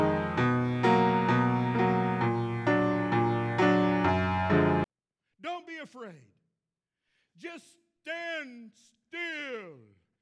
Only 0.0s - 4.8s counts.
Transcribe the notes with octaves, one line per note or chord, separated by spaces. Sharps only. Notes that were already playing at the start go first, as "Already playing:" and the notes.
Already playing: F2 D#3 G#3 D#4
B2
F#3 A#3
B2
F#3 A#3
A#2
F#3 D4
A#2
F#3 D4
F#2
D3 F3 G#3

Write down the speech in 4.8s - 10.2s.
Don't be afraid. Just stand still